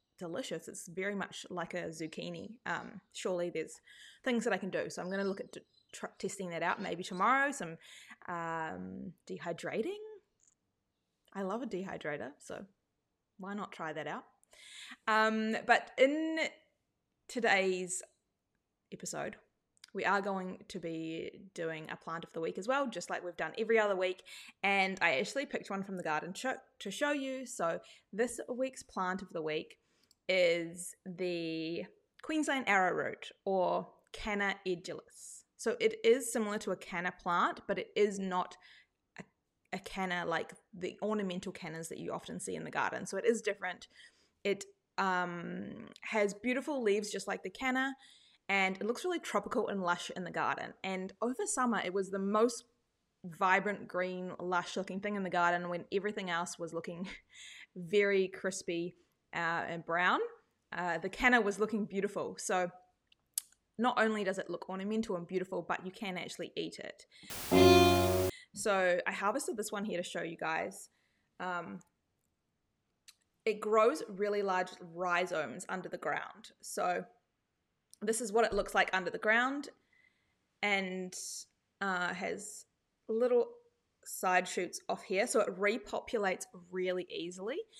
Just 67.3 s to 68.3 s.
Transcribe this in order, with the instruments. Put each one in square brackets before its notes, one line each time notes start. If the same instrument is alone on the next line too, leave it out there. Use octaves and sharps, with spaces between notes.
[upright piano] F#2 [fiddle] F4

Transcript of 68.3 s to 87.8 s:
So I harvested this one here to show you guys. Um, it grows really large rhizomes under the ground. So this is what it looks like under the ground and uh, has little side shoots off here. So it repopulates really easily